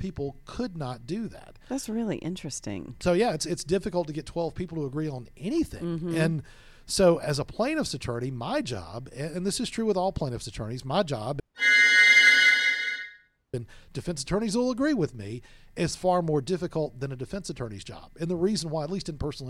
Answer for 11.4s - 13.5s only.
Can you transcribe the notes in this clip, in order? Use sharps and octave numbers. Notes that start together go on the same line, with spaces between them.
F#6 G#6 A#6 C7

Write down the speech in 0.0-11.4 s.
people could not do that That's really interesting. so yeah, it's it's difficult to get twelve people to agree on anything. And so, as a plaintiff's attorney, my job, and this is true with all plaintiff's attorneys, my job,